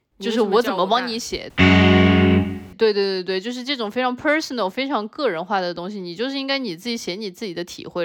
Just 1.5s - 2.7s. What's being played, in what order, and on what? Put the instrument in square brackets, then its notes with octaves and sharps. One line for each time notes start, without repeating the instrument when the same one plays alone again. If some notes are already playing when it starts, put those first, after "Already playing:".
[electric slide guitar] F#2 [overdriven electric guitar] G#3 F#4